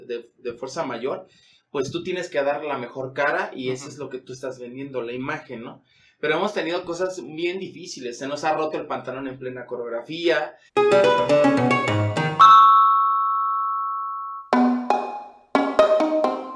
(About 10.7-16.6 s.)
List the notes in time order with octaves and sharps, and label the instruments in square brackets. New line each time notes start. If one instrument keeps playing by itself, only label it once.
[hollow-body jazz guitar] G#4
G3
B4
C2
D3
C#4
B2
C#5
G#2
D#3
[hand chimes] C#6 E6
[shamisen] B3
G#5
C#4
D#5
D#4
C4